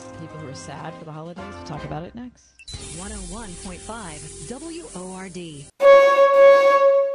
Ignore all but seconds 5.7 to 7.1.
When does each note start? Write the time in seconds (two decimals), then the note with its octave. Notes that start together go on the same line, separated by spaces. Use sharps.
5.82 C#5
6.36 C#5